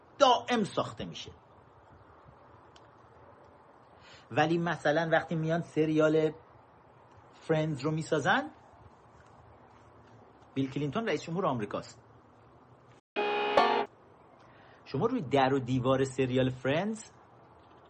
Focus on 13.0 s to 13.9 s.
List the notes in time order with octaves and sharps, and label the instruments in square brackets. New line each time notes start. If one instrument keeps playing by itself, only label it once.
[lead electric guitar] C2 G#4
[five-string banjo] A#3 F#4 A5